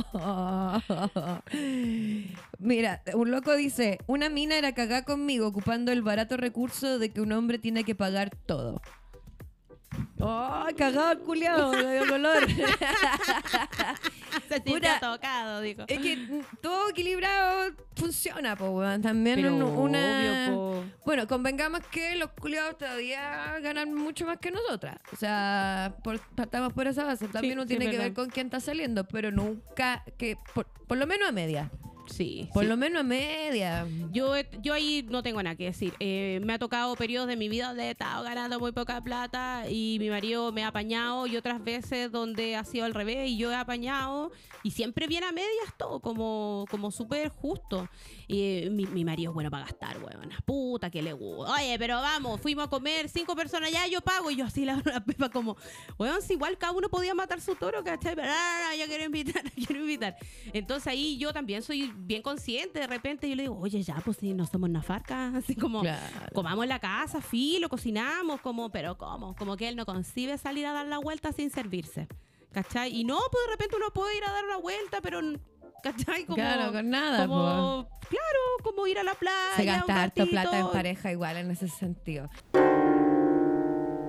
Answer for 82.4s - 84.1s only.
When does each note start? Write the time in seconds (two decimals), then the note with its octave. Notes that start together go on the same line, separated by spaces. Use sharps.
82.54 D3 D#3 F#4 C5
82.86 F4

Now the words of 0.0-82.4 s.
Mira, un loco dice, una mina era cagá conmigo ocupando el barato recurso de que un hombre tiene que pagar todo. ¡Oh, cagado el culiao! Le dio color. Se Pura- sintió tocado, dijo. es que todo equilibrado funciona, po, weón. También Pero un- una... obvio, po. Bueno, convengamos que los culiados todavía ganan mucho más que nosotras. O sea, por, partamos por esa base. También sí, tiene es que ver verdad. con quién está saliendo, pero nunca que. Por, por lo menos a media. Sí, Por sí. lo menos a media. Yo, yo ahí no tengo nada que decir. Eh, me ha tocado periodos de mi vida donde he estado ganando muy poca plata y mi marido me ha apañado y otras veces donde ha sido al revés y yo he apañado y siempre viene a medias todo, como, como súper justo. Y eh, mi, mi marido es bueno para gastar, weón. Puta que le gusta. Oye, pero vamos, fuimos a comer cinco personas ya, yo pago y yo así la, la pepa como, weón, si igual cada uno podía matar su toro, ¿cachai? Pero no, no, no, yo quiero invitar, quiero invitar. Entonces ahí yo también soy bien consciente, de repente yo le digo, oye, ya, pues si no somos una farca, así como, Claro. comamos en la casa, filo, cocinamos, como, pero ¿cómo? Como que él no concibe salir a dar la vuelta sin servirse, ¿cachai? Y no, pues de repente uno puede ir a dar una vuelta, pero, ¿cachai? Como, Claro, con nada, Como, claro, como ir a la playa. Se un gasta harto plata en pareja igual en ese sentido.